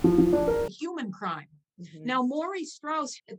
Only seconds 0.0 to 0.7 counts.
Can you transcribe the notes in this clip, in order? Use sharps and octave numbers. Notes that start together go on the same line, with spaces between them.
F3
F3
D4
A#4